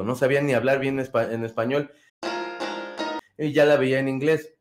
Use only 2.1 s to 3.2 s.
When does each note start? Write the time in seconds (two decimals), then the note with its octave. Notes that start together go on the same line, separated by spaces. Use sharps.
2.23 F3 G#3 D4 F4 A#4
2.60 F3 G#3 D4 F4 A#4
2.98 B3 D#4 A#4 D#5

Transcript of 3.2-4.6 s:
y ya la veía en inglés.